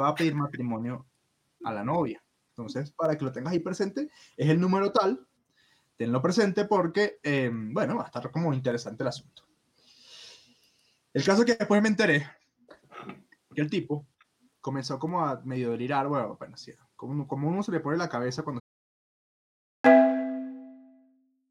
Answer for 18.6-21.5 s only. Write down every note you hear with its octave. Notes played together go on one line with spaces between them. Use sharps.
C4 B4 E5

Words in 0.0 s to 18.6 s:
va a pedir matrimonio a la novia. Entonces, para que lo tengas ahí presente, es el número tal, tenlo presente porque, eh, bueno, va a estar como interesante el asunto. El caso es que después me enteré que el tipo comenzó como a medio delirar, bueno, apenas sí, como, como uno se le pone la cabeza cuando